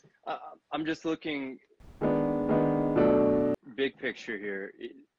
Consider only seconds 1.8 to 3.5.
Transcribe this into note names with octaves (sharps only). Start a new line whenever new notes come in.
D#3 G#3 B3 D4
D#3 G#3 B3 D4
B2 F#3 A3 D4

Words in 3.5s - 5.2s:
big picture here.